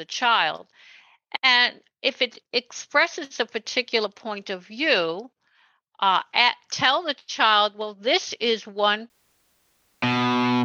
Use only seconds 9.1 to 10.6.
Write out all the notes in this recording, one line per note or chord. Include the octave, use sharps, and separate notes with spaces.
B2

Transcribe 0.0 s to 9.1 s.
the child. And if it expresses a particular point of view, uh, at, tell the child, well, this is one